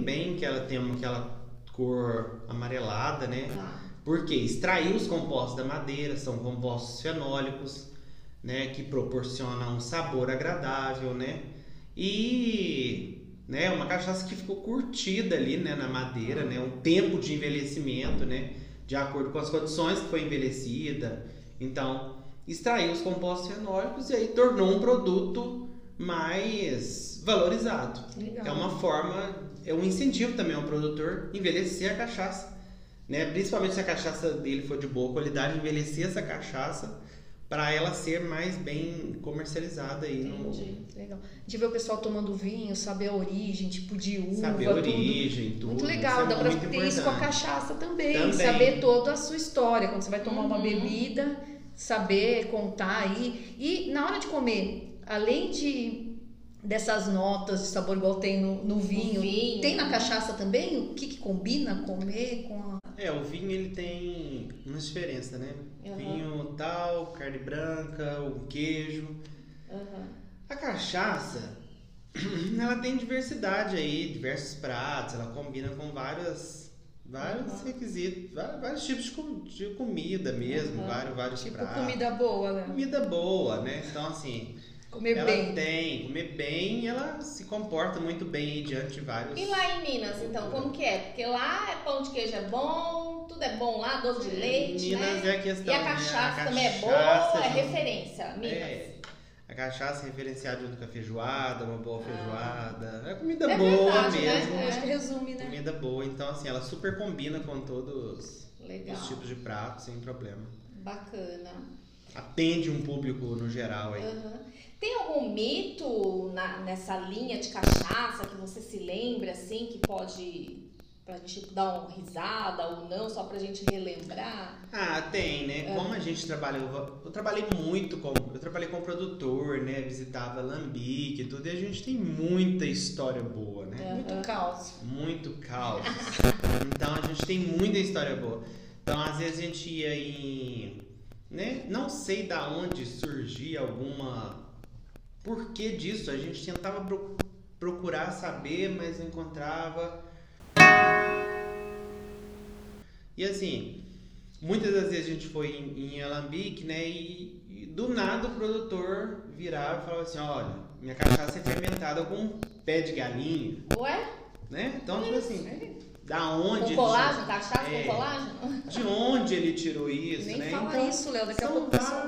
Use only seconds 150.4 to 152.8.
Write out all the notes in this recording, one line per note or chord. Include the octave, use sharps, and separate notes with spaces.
G#3 F#4